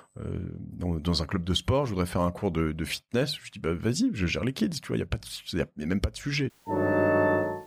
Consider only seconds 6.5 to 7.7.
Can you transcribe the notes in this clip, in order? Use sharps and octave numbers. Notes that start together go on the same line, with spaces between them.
G#1 G2 F#3 D#4 A4 A5